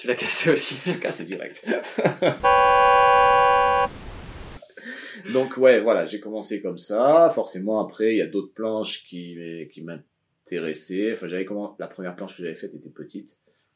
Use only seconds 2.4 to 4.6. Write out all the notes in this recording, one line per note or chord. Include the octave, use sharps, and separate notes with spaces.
B4 C#5 G5